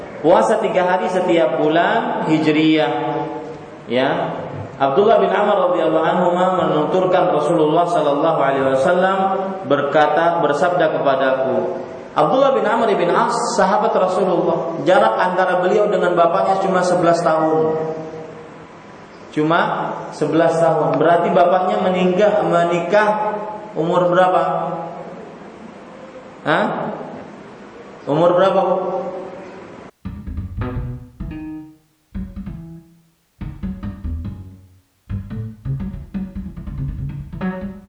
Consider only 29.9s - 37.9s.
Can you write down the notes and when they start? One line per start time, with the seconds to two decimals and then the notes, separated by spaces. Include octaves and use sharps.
30.05 F#2
30.15 G2
30.27 E2
30.37 F#2
30.57 A2
30.61 B2
30.75 B2
31.20 E3
31.30 D#3
32.15 F#3
32.36 F#3
32.46 E3
33.41 D#3
33.63 F#3
33.83 G2
34.04 E2
34.25 F#2
35.09 G2
35.30 A2
35.65 C3
35.80 F#3
35.93 E3
36.14 F#3
36.35 F#3
36.46 E3
36.56 E3
36.67 D#3
36.78 C3
36.88 D#3
36.98 C3
37.09 D#3
37.19 E3
37.32 E3
37.41 F#3
37.61 G3